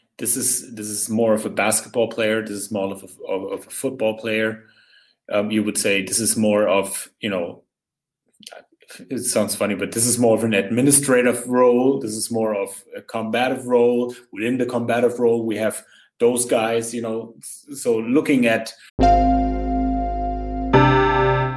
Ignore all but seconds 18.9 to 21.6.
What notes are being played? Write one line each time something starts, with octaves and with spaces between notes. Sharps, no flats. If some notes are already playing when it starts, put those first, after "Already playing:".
G#1 C4 F5
C3 D4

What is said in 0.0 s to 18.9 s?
this is this is more of a basketball player. This is more of a, of, of a football player. Um, you would say this is more of you know. It sounds funny, but this is more of an administrative role. This is more of a combative role. Within the combative role, we have those guys, you know, so looking at